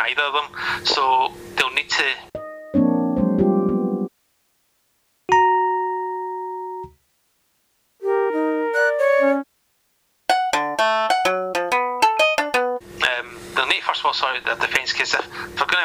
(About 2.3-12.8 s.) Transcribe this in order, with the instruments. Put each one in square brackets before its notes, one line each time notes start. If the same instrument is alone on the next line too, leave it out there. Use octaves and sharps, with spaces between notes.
[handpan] D#5
F3 A#3 C4 D4 C#5
F#3 G#3 C5
G3 F4 G4
B3
[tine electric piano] F#4 A#5
[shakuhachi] G4 [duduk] A#4
[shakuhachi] D#4
[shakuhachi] D5 [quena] F#6
[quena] C#5
[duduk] C#4
[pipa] F#5
D3
A3
F#5
F#3
F3
B3
A4
D#5
D4
B3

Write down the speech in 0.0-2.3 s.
either of them. So they'll need to